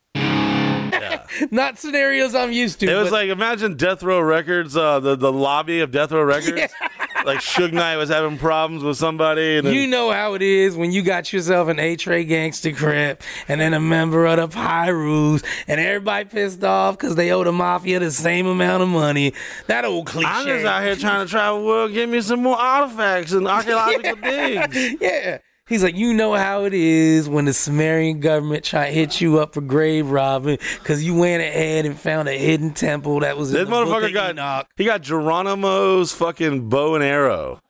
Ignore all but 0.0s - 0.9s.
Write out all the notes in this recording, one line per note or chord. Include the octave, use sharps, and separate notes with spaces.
G#2 C#3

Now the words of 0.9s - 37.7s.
Not scenarios I'm used to. It was like imagine Death Row Records, uh, the the lobby of Death Row Records. like Suge Knight was having problems with somebody, then, You know how it is when you got yourself an Eight Tray gangster crip and then a member of the Pirus and everybody pissed off because they owe the mafia the same amount of money. That old cliche. I'm just out here trying to travel the world, give me some more artifacts and archaeological digs. yeah. He's like, you know how it is when the Sumerian government try to hit you up for grave robbing because you went ahead and found a hidden temple that was This motherfucker of got Enoch. he got Geronimo's fucking bow and arrow.